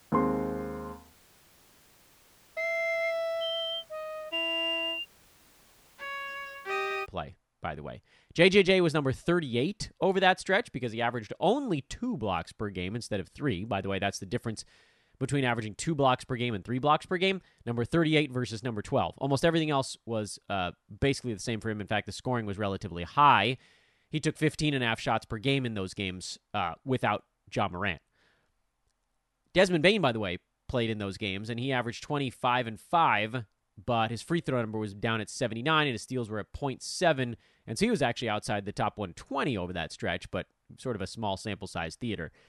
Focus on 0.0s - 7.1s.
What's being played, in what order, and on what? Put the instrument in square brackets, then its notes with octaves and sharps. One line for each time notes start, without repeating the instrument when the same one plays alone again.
[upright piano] D#2 G#3 C4 C6
[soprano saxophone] E5 [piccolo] C7
[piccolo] G7
D#5
[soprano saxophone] E4 [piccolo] F7
[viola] C#5
G4 D#5